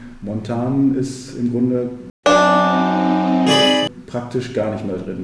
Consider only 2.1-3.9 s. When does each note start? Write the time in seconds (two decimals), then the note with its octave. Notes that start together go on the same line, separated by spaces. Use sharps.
2.26 F#2 C4 D4 D#4
3.47 G#4 D5 B5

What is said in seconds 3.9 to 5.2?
praktisch gar nicht mehr drin.